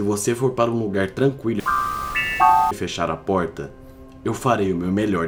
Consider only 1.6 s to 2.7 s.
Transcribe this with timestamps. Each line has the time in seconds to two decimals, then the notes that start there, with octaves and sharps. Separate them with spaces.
1.66 C6 D6 D#6 F6 G6
2.15 A6 B6 C#7 E7 F7
2.40 F#5 G5 A5 C#6 D#6 G6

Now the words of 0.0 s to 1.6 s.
você for para um lugar tranquilo